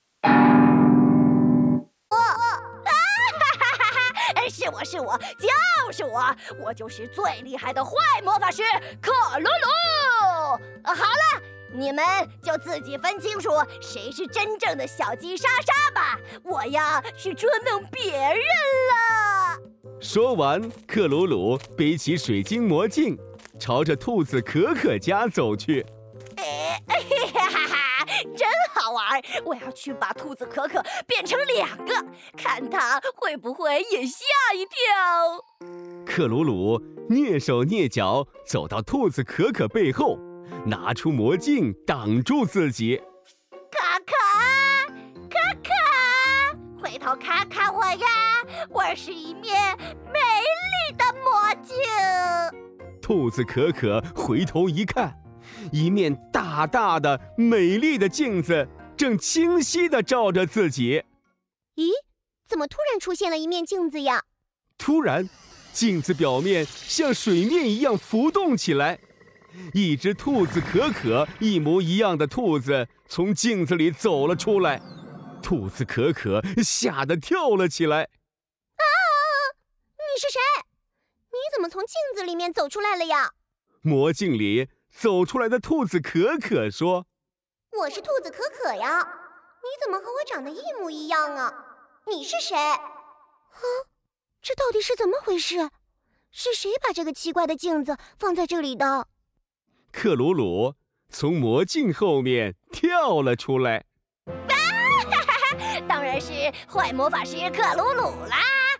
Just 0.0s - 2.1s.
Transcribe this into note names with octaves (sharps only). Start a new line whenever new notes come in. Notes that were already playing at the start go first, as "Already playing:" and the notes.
E2 G#2 B2 D3 G3 G#5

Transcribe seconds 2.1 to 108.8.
啊哈哈哈哈！是我是我就是我，我就是最厉害的坏魔法师克鲁鲁！好了，你们就自己分清楚谁是真正的小鸡莎莎吧，我要去捉弄别人了。说完，克鲁鲁背起水晶魔镜，朝着兔子可可家走去。哎，哈哈哈，真好玩！我要去把兔子可可变成两个，看它会不会也吓一跳。克鲁鲁蹑手蹑脚走到兔子可可背后，拿出魔镜挡住自己。可可，可可，回头看看我呀！我是一面美丽的魔镜。兔子可可回头一看，一面大大的、美丽的镜子正清晰的照着自己。咦，怎么突然出现了一面镜子呀？突然，镜子表面像水面一样浮动起来，一只兔子可可一模一样的兔子从镜子里走了出来。兔子可可吓得跳了起来。啊你是谁？你怎么从镜子里面走出来了呀？魔镜里走出来的兔子可可说：“我是兔子可可呀，你怎么和我长得一模一样啊？你是谁？啊，这到底是怎么回事？是谁把这个奇怪的镜子放在这里的？”克鲁鲁从魔镜后面跳了出来。是坏魔法师克鲁鲁啦！